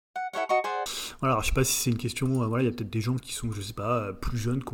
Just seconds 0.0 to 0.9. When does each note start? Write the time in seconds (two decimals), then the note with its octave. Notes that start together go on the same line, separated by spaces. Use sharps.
0.16 F#5
0.33 E4 A4 C#5 F#5
0.49 F#4 D#5 A#5 C#6
0.64 G#4 C5 D5 F#5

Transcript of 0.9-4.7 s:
voilà, alors, je sais pas si c'est une question. voilà, il y a peut-être des gens qui sont, je sais pas, plus jeunes, qui